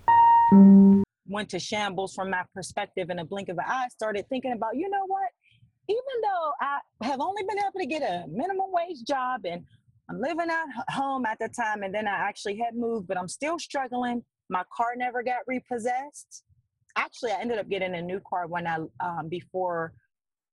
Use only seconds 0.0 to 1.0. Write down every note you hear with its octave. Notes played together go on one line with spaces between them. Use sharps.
A#5
G3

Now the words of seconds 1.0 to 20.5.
went to shambles from my perspective in a blink of an eye, I started thinking about, you know what? Even though I have only been able to get a minimum wage job and I'm living at home at the time, and then I actually had moved, but I'm still struggling. My car never got repossessed. Actually, I ended up getting a new car when I um, before,